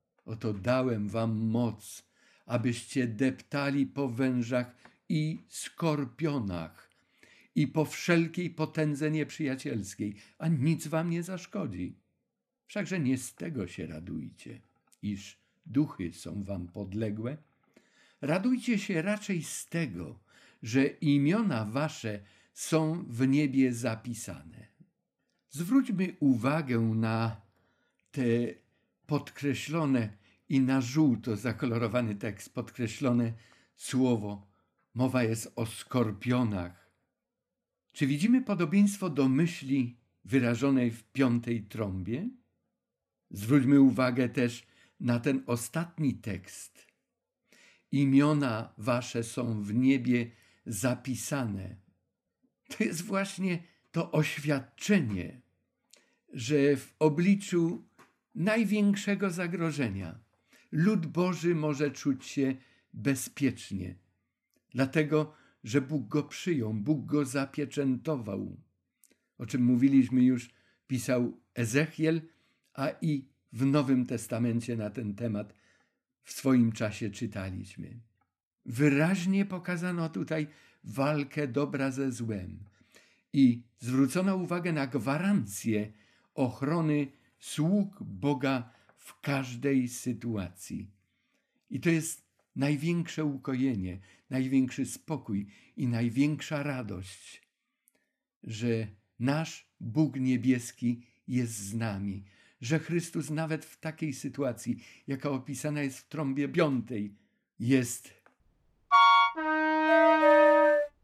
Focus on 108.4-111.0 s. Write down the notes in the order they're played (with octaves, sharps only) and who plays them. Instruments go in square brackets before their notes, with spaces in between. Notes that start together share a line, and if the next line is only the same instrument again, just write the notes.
[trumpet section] F5 A#5 C#6
D#4
[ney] E5
D5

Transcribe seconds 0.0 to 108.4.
Oto dałem wam moc abyście deptali po wężach i skorpionach i po wszelkiej potędze nieprzyjacielskiej, a nic wam nie zaszkodzi. Wszakże nie z tego się radujcie, iż duchy są wam podległe. Radujcie się raczej z tego, że imiona wasze są w niebie zapisane. Zwróćmy uwagę na te podkreślone i na żółto zakolorowany tekst, podkreślone słowo. Mowa jest o skorpionach. Czy widzimy podobieństwo do myśli wyrażonej w piątej trąbie? Zwróćmy uwagę też na ten ostatni tekst. Imiona wasze są w niebie zapisane. To jest właśnie to oświadczenie, że w obliczu największego zagrożenia, lud Boży może czuć się bezpiecznie, dlatego że Bóg go przyjął, Bóg go zapieczętował. O czym mówiliśmy już, pisał Ezechiel, a i w Nowym Testamencie na ten temat w swoim czasie czytaliśmy. Wyraźnie pokazano tutaj walkę dobra ze złem i zwrócono uwagę na gwarancję ochrony sług Boga w każdej sytuacji. I to jest największe ukojenie, największy spokój i największa radość, że nasz Bóg niebieski jest z nami, że Chrystus nawet w takiej sytuacji, jaka opisana jest w trąbie piątej, jest